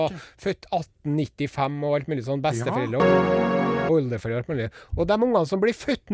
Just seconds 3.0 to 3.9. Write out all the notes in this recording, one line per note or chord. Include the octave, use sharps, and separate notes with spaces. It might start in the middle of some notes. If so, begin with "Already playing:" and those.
Already playing: E2 C#3 F#3 A#3 C#5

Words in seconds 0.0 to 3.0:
var født 1895 og alt mulig sånn. Besteforeldre